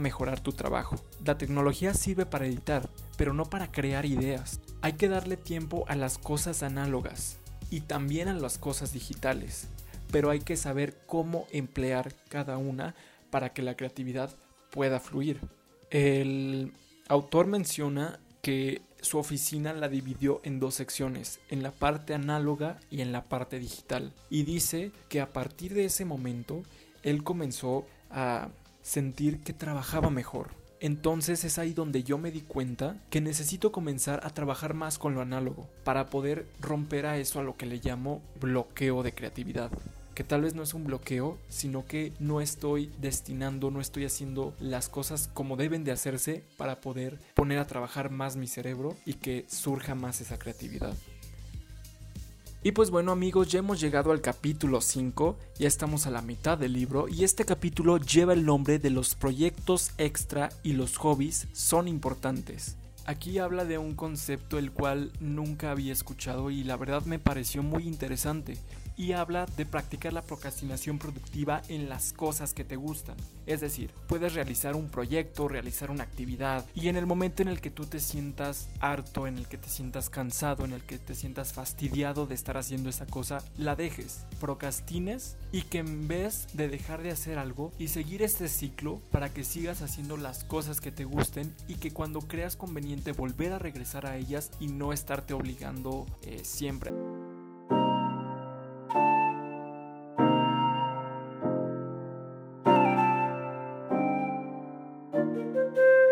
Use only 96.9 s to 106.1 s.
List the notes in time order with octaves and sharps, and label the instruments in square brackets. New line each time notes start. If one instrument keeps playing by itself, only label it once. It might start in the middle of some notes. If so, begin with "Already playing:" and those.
Already playing: [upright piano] F3 A3 C4
[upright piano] C3 G3 A#3 D#4 [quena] A#5
[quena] A#5
[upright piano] D3 A3 D4 F4 [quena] A5
[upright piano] C3 D#3 A#3 D#4 [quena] A#5
[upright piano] C3 F3 A3 D#4
[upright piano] C3 G3 D4 F4 [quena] A#5
[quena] A5
G5
A5
[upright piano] D3 G3 C4 D#4 [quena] G5
[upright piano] D#3 A#3 F4 [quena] D5
[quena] A#4
C5
C5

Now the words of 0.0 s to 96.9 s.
mejorar tu trabajo. La tecnología sirve para editar, pero no para crear ideas. Hay que darle tiempo a las cosas análogas y también a las cosas digitales, pero hay que saber cómo emplear cada una para que la creatividad pueda fluir. El autor menciona que su oficina la dividió en dos secciones, en la parte análoga y en la parte digital, y dice que a partir de ese momento él comenzó a sentir que trabajaba mejor, entonces es ahí donde yo me di cuenta que necesito comenzar a trabajar más con lo análogo para poder romper a eso a lo que le llamo bloqueo de creatividad que tal vez no es un bloqueo, sino que no estoy destinando, no estoy haciendo las cosas como deben de hacerse para poder poner a trabajar más mi cerebro y que surja más esa creatividad. Y pues bueno amigos, ya hemos llegado al capítulo 5, ya estamos a la mitad del libro y este capítulo lleva el nombre de los proyectos extra y los hobbies son importantes. Aquí habla de un concepto el cual nunca había escuchado y la verdad me pareció muy interesante y habla de practicar la procrastinación productiva en las cosas que te gustan. Es decir, puedes realizar un proyecto, realizar una actividad y en el momento en el que tú te sientas harto, en el que te sientas cansado, en el que te sientas fastidiado de estar haciendo esa cosa, la dejes, procrastines y que en vez de dejar de hacer algo y seguir este ciclo para que sigas haciendo las cosas que te gusten y que cuando creas conveniente volver a regresar a ellas y no estarte obligando eh, siempre